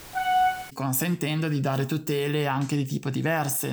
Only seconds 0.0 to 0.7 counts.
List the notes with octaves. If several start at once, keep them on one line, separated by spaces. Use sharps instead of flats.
F#5